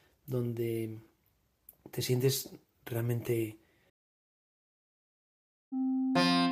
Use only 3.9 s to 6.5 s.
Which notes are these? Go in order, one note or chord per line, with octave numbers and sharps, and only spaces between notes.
C4
F3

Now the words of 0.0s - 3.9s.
donde te sientes realmente